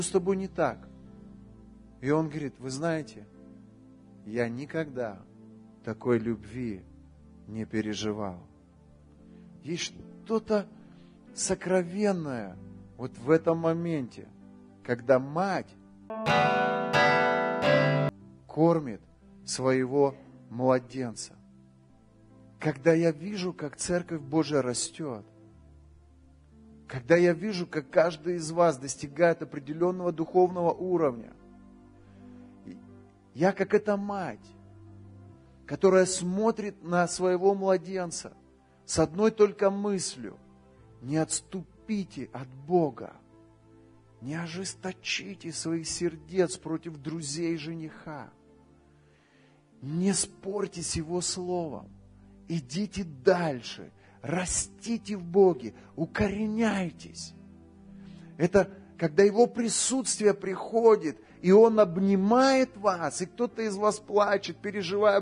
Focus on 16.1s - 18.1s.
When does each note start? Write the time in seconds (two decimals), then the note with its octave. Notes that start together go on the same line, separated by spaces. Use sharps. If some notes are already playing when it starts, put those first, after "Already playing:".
Already playing: A3 A4
16.26 E3 G3 B3
16.93 G3 B3 E4 A4
17.62 D3 G3 C4 E4